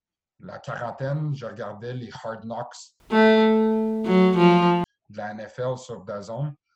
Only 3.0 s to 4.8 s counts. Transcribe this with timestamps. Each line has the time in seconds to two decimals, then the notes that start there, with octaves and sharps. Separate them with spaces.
3.11 A3
4.05 F#3
4.37 F3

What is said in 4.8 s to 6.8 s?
de la NFL sur DAZN.